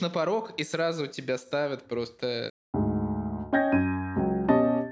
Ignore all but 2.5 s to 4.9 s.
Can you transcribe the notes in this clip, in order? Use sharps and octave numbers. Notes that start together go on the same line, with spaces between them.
D2 G#2
C#4 D#5 G5 G6 G#6 A#6
F#2 D#7
C#2 F#3 G5
B2 C#4 G4 D#5 A5 A6